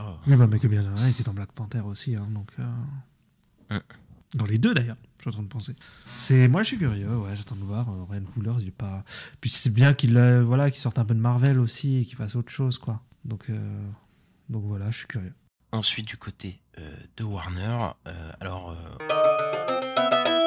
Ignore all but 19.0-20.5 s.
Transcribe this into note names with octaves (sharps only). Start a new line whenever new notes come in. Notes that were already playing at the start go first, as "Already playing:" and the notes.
Already playing: D#3
D3 D#5
D3
D3
F3
C4
C4
B3 E5
B3 E5
E4 E5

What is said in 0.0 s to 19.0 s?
euh. Oui, bah, Michael B. Jordan était dans Black Panther aussi, hein, donc. Mm. Dans les deux d'ailleurs, je suis en train de penser. C'est, moi je suis curieux, ouais, j'attends de voir. Ryan Coogler, il est pas. Puis c'est bien qu'il, voilà, qu'il sorte un peu de Marvel aussi et qu'il fasse autre chose, quoi. Donc, donc voilà, je suis curieux. Ensuite du côté euh, de Warner, euh, alors euh,